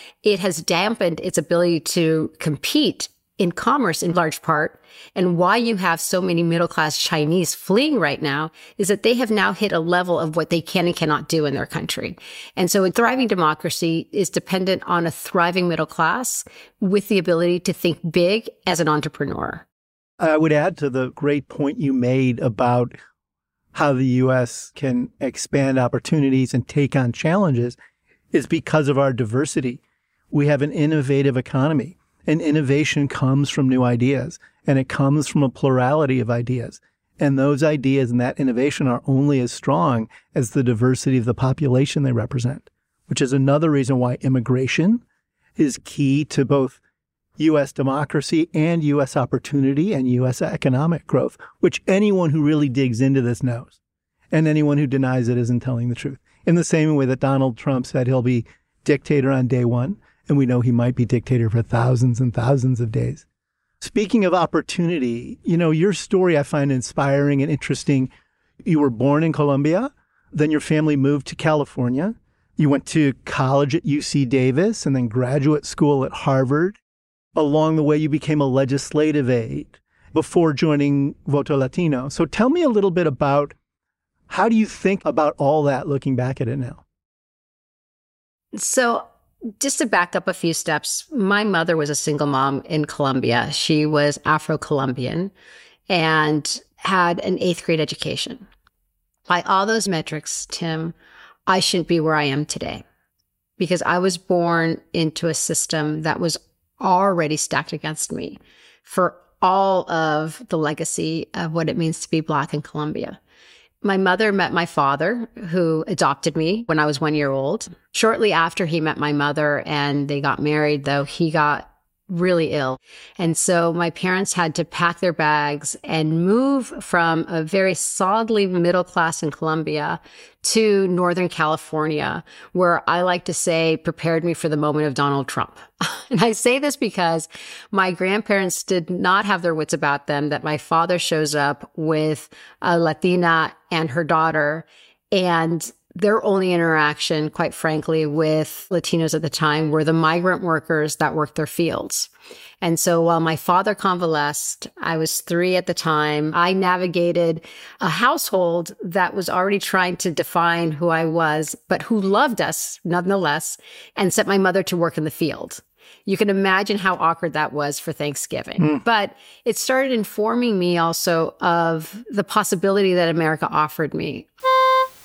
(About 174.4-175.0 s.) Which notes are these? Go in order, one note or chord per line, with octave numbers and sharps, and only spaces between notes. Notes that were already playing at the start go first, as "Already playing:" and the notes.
C5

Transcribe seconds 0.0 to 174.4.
it has dampened its ability to compete in commerce in large part and why you have so many middle class Chinese fleeing right now is that they have now hit a level of what they can and cannot do in their country. And so a thriving democracy is dependent on a thriving middle class with the ability to think big as an entrepreneur. I would add to the great point you made about how the U.S. can expand opportunities and take on challenges is because of our diversity. We have an innovative economy and innovation comes from new ideas and it comes from a plurality of ideas. And those ideas and that innovation are only as strong as the diversity of the population they represent, which is another reason why immigration is key to both U.S. democracy and U.S. opportunity and U.S. economic growth, which anyone who really digs into this knows. And anyone who denies it isn't telling the truth. In the same way that Donald Trump said he'll be dictator on day one, and we know he might be dictator for thousands and thousands of days. Speaking of opportunity, you know, your story I find inspiring and interesting. You were born in Colombia, then your family moved to California. You went to college at UC Davis and then graduate school at Harvard. Along the way, you became a legislative aide before joining Voto Latino. So tell me a little bit about how do you think about all that looking back at it now? So just to back up a few steps, my mother was a single mom in Colombia. She was Afro Colombian and had an eighth grade education. By all those metrics, Tim, I shouldn't be where I am today because I was born into a system that was already stacked against me for all of the legacy of what it means to be Black in Colombia. My mother met my father, who adopted me when I was one year old. Shortly after he met my mother and they got married, though, he got really ill. And so my parents had to pack their bags and move from a very solidly middle class in Colombia to Northern California, where I like to say prepared me for the moment of Donald Trump. and I say this because my grandparents did not have their wits about them that my father shows up with a Latina and her daughter and their only interaction, quite frankly, with Latinos at the time were the migrant workers that worked their fields. And so while my father convalesced, I was three at the time. I navigated a household that was already trying to define who I was, but who loved us nonetheless and sent my mother to work in the field. You can imagine how awkward that was for Thanksgiving. Mm. But it started informing me also of the possibility that America offered me.